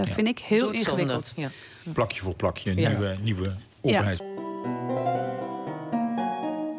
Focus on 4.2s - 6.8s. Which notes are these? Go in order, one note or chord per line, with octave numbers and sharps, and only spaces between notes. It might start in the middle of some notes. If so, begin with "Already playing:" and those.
Already playing: G3
E4
B2
C4
E5
F5
G3 F#5
E4
D#3
A#3
F#3 G#5
D#4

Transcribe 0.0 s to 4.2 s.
vind ik heel ingewikkeld. Ja. Plakje voor plakje, nieuwe, nieuwe openheid ja.